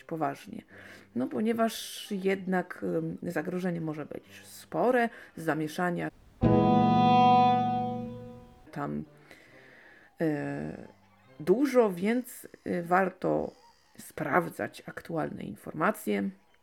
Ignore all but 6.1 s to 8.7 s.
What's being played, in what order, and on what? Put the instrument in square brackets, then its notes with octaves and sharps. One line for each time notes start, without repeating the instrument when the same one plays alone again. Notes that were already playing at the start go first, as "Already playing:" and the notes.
[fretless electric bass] A#2 E3 G#3 [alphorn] B3